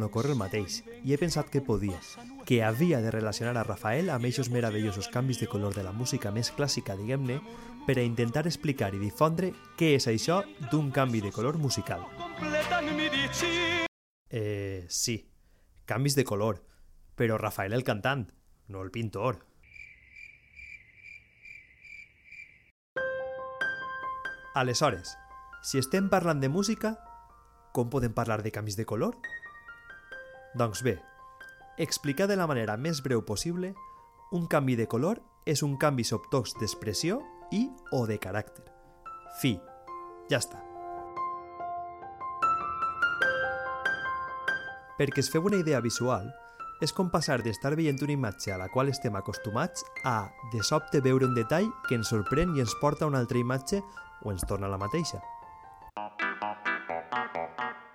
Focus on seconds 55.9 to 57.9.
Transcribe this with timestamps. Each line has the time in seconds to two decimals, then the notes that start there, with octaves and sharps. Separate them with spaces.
55.97 G#2
56.19 G3 B3 E4
56.42 G#2
56.66 G3 B3 E4
56.89 E2
57.12 B2 A#3
57.35 E2
57.58 B2 A#3